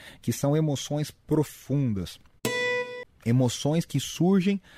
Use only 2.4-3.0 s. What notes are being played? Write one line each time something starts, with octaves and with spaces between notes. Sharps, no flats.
B4